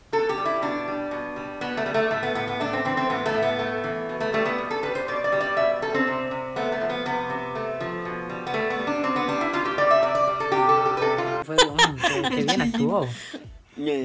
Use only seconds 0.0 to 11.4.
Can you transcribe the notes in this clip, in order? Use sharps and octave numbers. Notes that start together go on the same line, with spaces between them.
B2 A4
G4
G3
E4
B2 D4
G3
B2
G3
B2 B3
A3
G3
A3
A2 A3
B3
A2 B3
B3
A3 D4
C4
E3 C4
C4
A2 B3
A3
A2
B3
A3
E3
B2
A3
G3 A3
B3
B2
A4
G3 B4
C5
B2 D5
D5
G3
D5
B2 E5
G3 A4
C4
C3
C3
A3 B3
A3
F3
B3
C3 B3
C3
A3
F3
B2
G3
B3
B2 A3
B3
G3
D4
B2 C4
B3
G3 D4
E4
B2 F4
G4
G3 D5
E5
C3 D5
D5
G3
A4
C3 G4
A4
G3
G4
B4
C3 A4
F4
G3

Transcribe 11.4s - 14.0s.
Fue de, "Mm, qué, qué bien actuó.